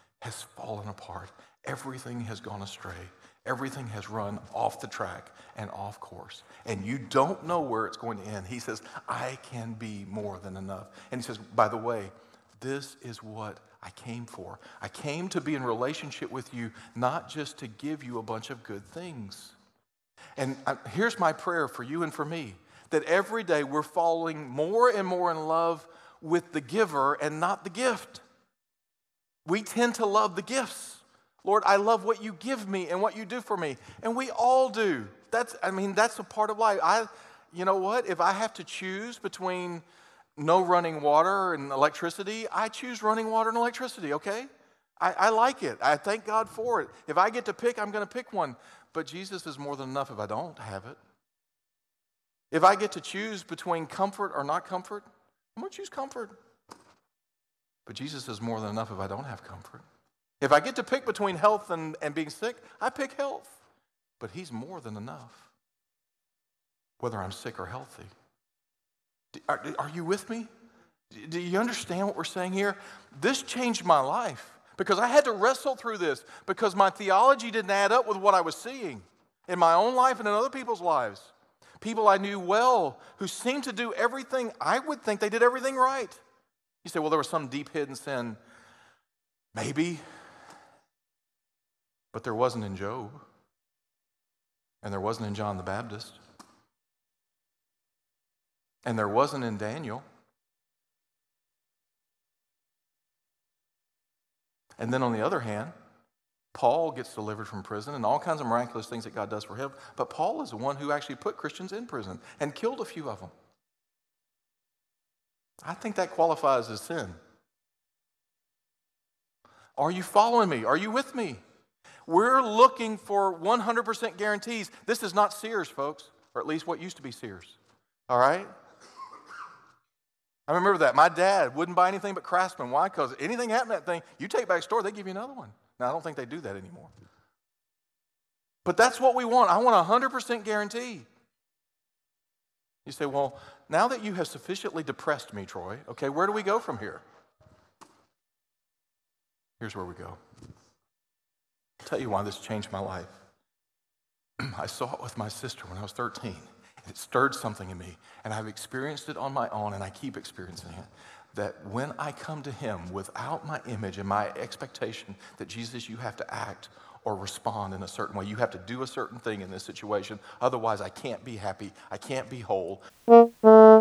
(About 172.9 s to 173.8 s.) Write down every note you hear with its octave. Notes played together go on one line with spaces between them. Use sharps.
A#3
A3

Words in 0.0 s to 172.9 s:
has fallen apart, everything has gone astray, everything has run off the track and off course, and you don't know where it's going to end. He says, I can be more than enough. And he says, by the way, this is what I came for. I came to be in relationship with you, not just to give you a bunch of good things. And here's my prayer for you and for me that every day we're falling more and more in love with the giver and not the gift. We tend to love the gifts. Lord, I love what you give me and what you do for me. And we all do. That's, I mean, that's a part of life. I, you know what? If I have to choose between no running water and electricity, I choose running water and electricity, okay? I, I like it. I thank God for it. If I get to pick, I'm going to pick one. But Jesus is more than enough if I don't have it. If I get to choose between comfort or not comfort, I'm going to choose comfort. But Jesus is more than enough if I don't have comfort. If I get to pick between health and, and being sick, I pick health. But He's more than enough, whether I'm sick or healthy. Are, are you with me? Do you understand what we're saying here? This changed my life because I had to wrestle through this because my theology didn't add up with what I was seeing in my own life and in other people's lives. People I knew well who seemed to do everything, I would think they did everything right. You say, well, there was some deep hidden sin. Maybe. But there wasn't in Job. And there wasn't in John the Baptist. And there wasn't in Daniel. And then on the other hand, Paul gets delivered from prison and all kinds of miraculous things that God does for him. But Paul is the one who actually put Christians in prison and killed a few of them. I think that qualifies as sin. Are you following me? Are you with me? We're looking for 100% guarantees. This is not Sears, folks, or at least what used to be Sears. All right? I remember that. My dad wouldn't buy anything but Craftsman. Why? Because anything happened to that thing, you take back to store, they give you another one. Now, I don't think they do that anymore. But that's what we want. I want a 100% guarantee. You say, well, now that you have sufficiently depressed me, Troy, okay, where do we go from here? Here's where we go. I'll tell you why this changed my life. I saw it with my sister when I was 13. It stirred something in me, and I've experienced it on my own, and I keep experiencing it. That when I come to Him without my image and my expectation that Jesus, you have to act or respond in a certain way. You have to do a certain thing in this situation. Otherwise, I can't be happy. I can't be whole.